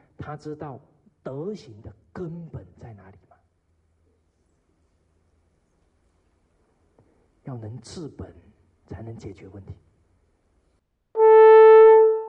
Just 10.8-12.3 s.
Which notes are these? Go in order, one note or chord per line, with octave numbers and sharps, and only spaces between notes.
A4